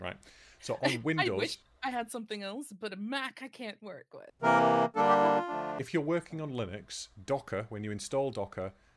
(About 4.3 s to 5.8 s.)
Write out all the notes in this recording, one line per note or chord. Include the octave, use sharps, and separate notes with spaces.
C3 E3 A#3 A#4
D3 G3 A#3 D4 A4
G4
E4
F4
D3 F3 A3 D4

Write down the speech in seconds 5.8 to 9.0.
if you're working on Linux, Docker, when you install Docker,